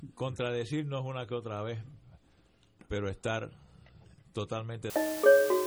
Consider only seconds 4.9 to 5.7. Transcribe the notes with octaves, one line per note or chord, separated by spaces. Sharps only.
D#4 D#5
G#4 C#5
F#4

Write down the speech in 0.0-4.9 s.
contradecirnos una que otra vez, pero estar totalmente